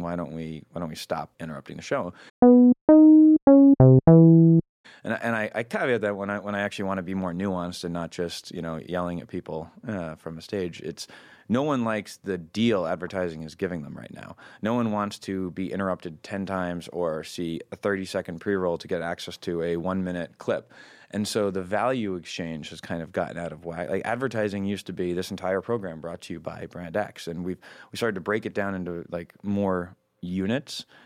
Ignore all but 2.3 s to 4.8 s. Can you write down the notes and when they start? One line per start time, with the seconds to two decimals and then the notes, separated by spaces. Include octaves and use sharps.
2.42 B3
2.89 D#4
3.47 C#4
3.80 C3
4.07 E3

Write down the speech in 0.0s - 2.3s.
Why don't we, why don't we stop interrupting the show?